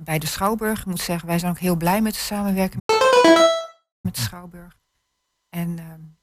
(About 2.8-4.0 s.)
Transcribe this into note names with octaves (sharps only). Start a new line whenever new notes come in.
A4
C5
B4
E4
E5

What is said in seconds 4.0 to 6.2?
met de Schouwburg. En um,